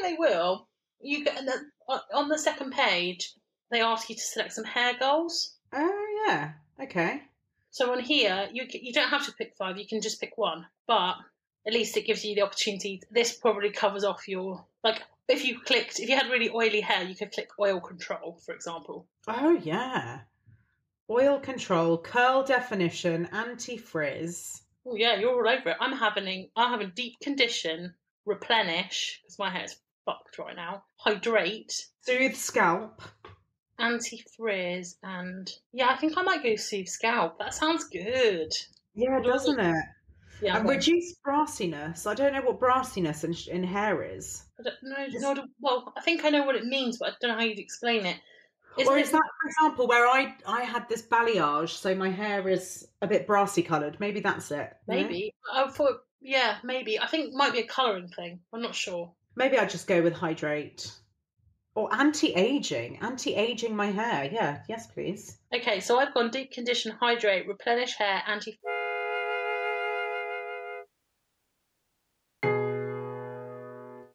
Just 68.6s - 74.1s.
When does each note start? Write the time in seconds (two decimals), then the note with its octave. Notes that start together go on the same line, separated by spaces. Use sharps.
68.63 G#4 B4 F5
72.43 B2 G#4 C7